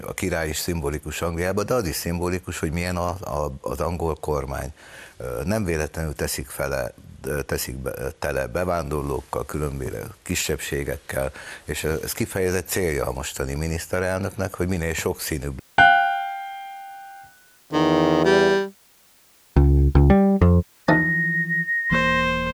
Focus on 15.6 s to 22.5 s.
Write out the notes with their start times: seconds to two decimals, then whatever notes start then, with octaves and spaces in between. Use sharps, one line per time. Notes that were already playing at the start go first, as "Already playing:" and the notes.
15.78 F5 G5 F#6
17.73 E2 D#3
18.25 G3
19.56 C#2
19.95 C#2
20.10 G3
20.41 F2
20.88 D#2 E3 F3 D#4 A5 A#6
21.91 D#1 E3 A#3 C5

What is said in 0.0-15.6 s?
a király is szimbolikus Angliában, de az is szimbolikus, hogy milyen a, a, az angol kormány. Nem véletlenül teszik fele, teszik be, tele bevándorlókkal, különböző kisebbségekkel, és ez kifejezett célja a mostani miniszterelnöknek, hogy minél sokszínűbb